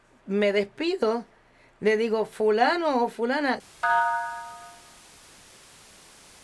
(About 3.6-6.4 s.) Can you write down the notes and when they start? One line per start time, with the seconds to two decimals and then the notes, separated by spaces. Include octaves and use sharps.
3.83 F5 A#5 D#6 F#6 G#6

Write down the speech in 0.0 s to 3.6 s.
me despido, le digo, fulano o fulana,